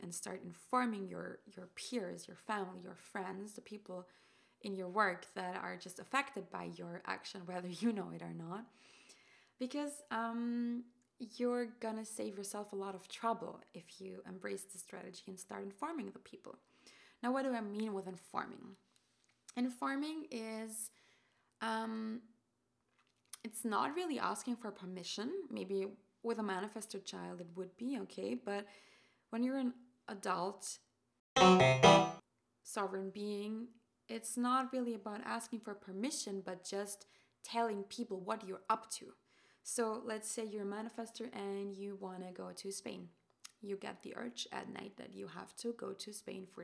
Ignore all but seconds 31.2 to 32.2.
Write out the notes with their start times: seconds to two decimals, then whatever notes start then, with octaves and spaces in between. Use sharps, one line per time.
31.37 F#3 C4
31.60 C3
31.83 E3 G3 B3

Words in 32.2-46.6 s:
sovereign being, it's not really about asking for permission, but just telling people what you're up to. So let's say you're a manifestor and you want to go to Spain. You get the urge at night that you have to go to Spain for